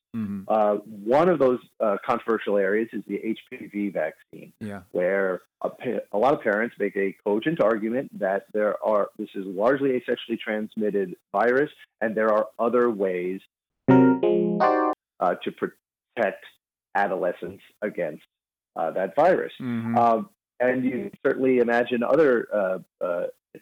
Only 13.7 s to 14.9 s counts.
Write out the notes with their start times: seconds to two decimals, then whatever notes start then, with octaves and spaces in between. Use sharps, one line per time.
13.88 C3 F#3 A#4
14.23 F3 G#3
14.60 D#4 F#4 G4 C5 D5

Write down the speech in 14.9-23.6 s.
uh, to protect adolescents against uh, that virus. Mm-hmm. Um, and you certainly imagine other uh, uh,